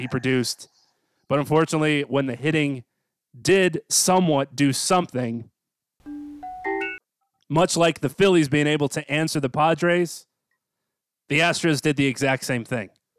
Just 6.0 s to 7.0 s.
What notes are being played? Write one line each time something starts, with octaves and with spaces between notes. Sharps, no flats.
D4
F#5
E4 G4 G5 A5 A#6 C7
F#6 C#7 E7 F7